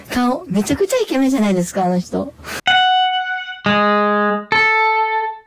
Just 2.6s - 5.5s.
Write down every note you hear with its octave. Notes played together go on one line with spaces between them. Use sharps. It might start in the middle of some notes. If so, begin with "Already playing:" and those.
F#5
G#3
A4